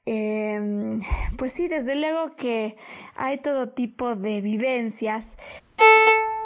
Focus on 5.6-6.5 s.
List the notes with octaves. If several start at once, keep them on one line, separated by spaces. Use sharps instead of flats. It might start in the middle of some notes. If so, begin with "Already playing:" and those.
A4